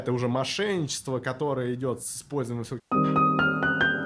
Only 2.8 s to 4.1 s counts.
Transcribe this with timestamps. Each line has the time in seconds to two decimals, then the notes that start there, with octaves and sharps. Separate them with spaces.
2.92 D#3 G3 C4 D#6
3.16 D#6
3.39 F6
3.63 F#6
3.81 G6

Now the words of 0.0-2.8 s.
это уже мошенничество, которое идет с использованием всех